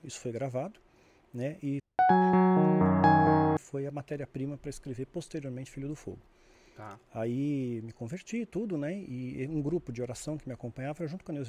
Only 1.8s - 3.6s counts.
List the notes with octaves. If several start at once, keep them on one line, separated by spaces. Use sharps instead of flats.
F#5
F#3 G#5
F#3
D#3
F#2
D#3 G#5
D#3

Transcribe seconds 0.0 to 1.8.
isso foi gravado, né, e